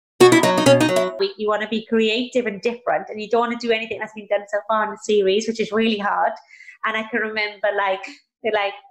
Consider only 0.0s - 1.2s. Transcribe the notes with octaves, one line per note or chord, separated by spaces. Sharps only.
B2 F#4
E4
F#3 D#4
D#4
B2 C#4
D#4
F#3
E4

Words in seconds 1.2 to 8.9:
week. You want to be creative and different, and you don't want to do anything that's been done so far in the series, which is really hard. And I can remember like, like